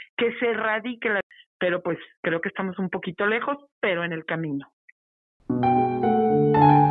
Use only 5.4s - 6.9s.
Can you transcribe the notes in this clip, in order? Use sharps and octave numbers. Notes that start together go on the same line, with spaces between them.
B2
G5
G#3
A3 F#5
D3
D3 A5
G#5
G5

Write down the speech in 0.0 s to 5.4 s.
Que se erradique la... Pero pues creo que estamos un poquito lejos, pero en el camino.